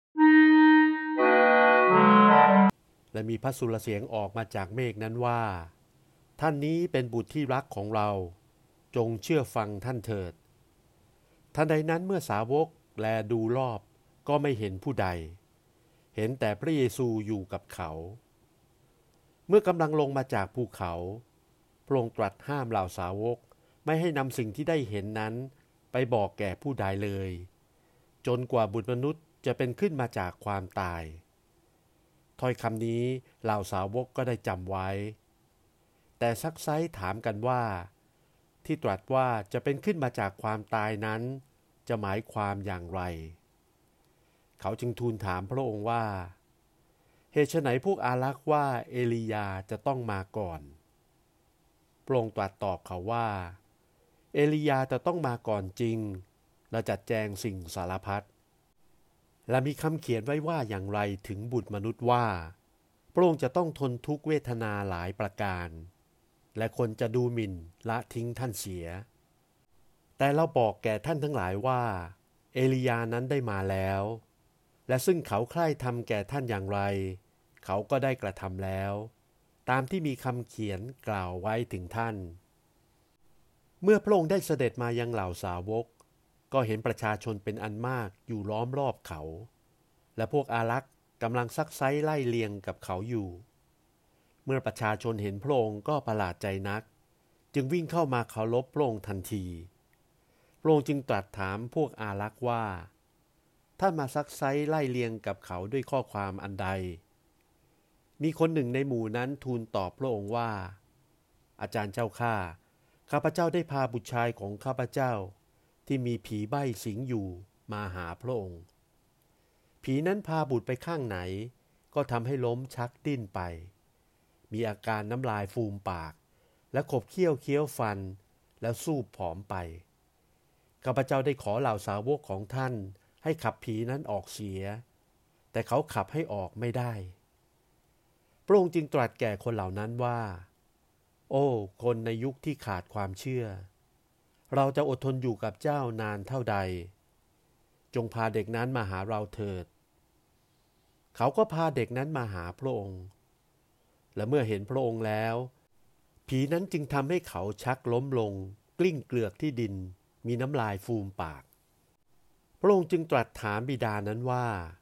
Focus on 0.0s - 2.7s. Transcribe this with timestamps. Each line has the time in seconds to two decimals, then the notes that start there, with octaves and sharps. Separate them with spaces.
0.17 D#4
1.17 A#3 D4 F#4 B4 D#5 G5
1.89 D3 F#3 G#3
2.29 A#4 D5 D#5 F#5 A5 B5
2.46 G3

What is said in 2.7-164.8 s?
และมีพระสุรเสียงออกมาจากเมฆนั้นว่าท่านนี้เป็นบุตรที่รักของเราจงเชื่อฟังท่านเถิดทันใดนั้นเมื่อสาวกแลดูรอบก็ไม่เห็นผู้ใดเห็นแต่พระเยซูอยู่กับเขาเมื่อกำลังลงมาจากภูเขาพระองค์ตรัสห้ามเหล่าสาวกไม่ให้นำสิ่งที่ได้เห็นนั้นไปบอกแก่ผู้ใดเลยจนกว่าบุตรมนุษย์จะเป็นขึ้นมาจากความตายถ้อยคำนี้เหล่าสาวกก็ได้จำไว้แต่ซักไซถามกันว่าที่ตรัสว่าจะเป็นขึ้นมาจากความตายนั้นจะหมายความอย่างไรเขาจึงทูลถามพระองค์ว่าเหตุไหนพวกอารักษ์ว่าเอลียาจะต้องมาก่อนพระองค์ตรัสตอบเขาว่าเอลียาจะต้องมาก่อนจริงและจัดแจงสิ่งสารพัดและมีคำเขียนไว้ว่าอย่างไรถึงบุตรมนุษย์ว่าพระองค์จะต้องทนทุกเวทนาหลายประการและคนจะดูหมิ่นละทิ้งท่านเสียแต่เราบอกแก่ท่านทั้งหลายว่าเอลียานั้นได้มาแล้วและซึ่งเขาใคร่ทำแก่ท่านอย่างไรเขาก็ได้กระทำแล้วตามที่มีคำเขียนกล่าวไว้ถึงท่านเมื่อพระองค์ได้เสด็จมายังเหล่าสาวกก็เห็นประชาชนเป็นอันมากอยู่ล้อมรอบเขาและพวกอารักษ์กำลังซักไซไล่เลียงกับเขาอยู่เมื่อประชาชนเห็นพระองค์ก็ประหลาดใจนักจึงวิ่งเข้ามาเคารพพระองค์ทันทีพระองค์จึงตรัสถามพวกอารักษ์ว่าท่านมาซักไซไล่เลียงกับเขาด้วยข้อความอันใดมีคนหนึ่งในหมู่นั้นทูลตอบพระองค์ว่าอาจารย์เจ้าข้าข้าพเจ้าได้พาบุตรชายของข้าพเจ้าที่มีผีใบ้สิงอยู่มาหาพระองค์ผีนั้นพาบุตรไปข้างไหนก็ทำให้ล้มชักดิ้นไปมีอาการน้ำลายฟูมปากและขบเคี้ยวเคี้ยวฟันแล้วสู้ผอมไปข้าพเจ้าได้ขอเหล่าสาวกของท่านให้ขับผีนั้นออกเสียแต่เขาขับให้ออกไม่ได้พระองค์จึงตรัสแก่คนเหล่านั้นว่าโอ้คนในยุคที่ขาดความเชื่อเราจะอดทนอยู่กับเจ้านานเท่าใดจงพาเด็กนั้นมาหาเราเถิดเขาก็พาเด็กนั้นมาหาพระองค์และเมื่อเห็นพระองค์แล้วผีนั้นจึงทำให้เขาชักล้มลงกลิ้งเกลือกที่ดินมีน้ำลายฟูมปากระองค์จึงตรัสถามบิดานั้นว่า